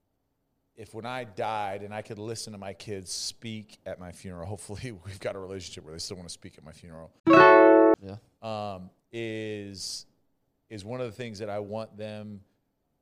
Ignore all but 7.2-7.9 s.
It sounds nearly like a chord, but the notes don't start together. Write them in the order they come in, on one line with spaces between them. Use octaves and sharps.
E4 C#5 E5 F#4 A4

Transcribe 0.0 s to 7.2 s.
if when I died and I could listen to my kids speak at my funeral, hopefully we've got a relationship where they still want to speak at my funeral.